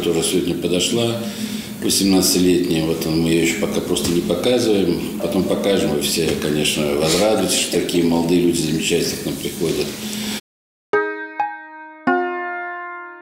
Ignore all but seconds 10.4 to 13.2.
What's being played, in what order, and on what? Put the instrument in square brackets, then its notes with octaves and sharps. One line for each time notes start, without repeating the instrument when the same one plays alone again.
[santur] D#4 [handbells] G#4
[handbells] G#5
[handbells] C4 [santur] F4